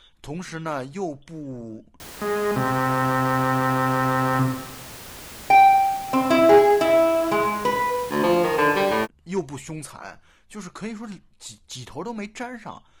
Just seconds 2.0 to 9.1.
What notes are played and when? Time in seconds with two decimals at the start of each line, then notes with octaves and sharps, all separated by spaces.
2.21 G#3
2.56 C3
5.50 G5
6.13 C4
6.30 E4
6.49 G#4
6.81 E4
7.32 G#3
7.65 B4
8.10 D2
8.23 F3
8.44 D#3
8.58 D3
8.76 G3
8.90 A2